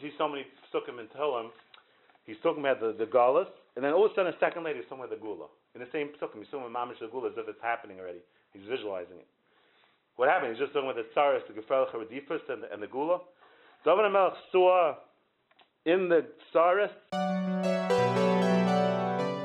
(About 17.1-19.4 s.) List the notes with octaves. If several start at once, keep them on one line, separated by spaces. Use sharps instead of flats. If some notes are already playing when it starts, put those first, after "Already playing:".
F#3 D5 F#5
F#3
F#3
F#3 C#5 E5
F#3
G4 B4
B2
F#3 A4 C#5
F#3
E5 G5
F#3
F#3 D5 F#5
F#3
F#3
C#3 B4 D5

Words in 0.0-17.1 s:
see so many psukim in Tehillim He's talking about the, the galus, and then all of a sudden, a second later, he's talking about the gula. In the same psukim, he's talking about mamish the gula as if it's happening already. He's visualizing it. What happened? He's just talking about the tsaris, the gefel charadifus, and, the, and the gula. David Melech saw in the tsaris,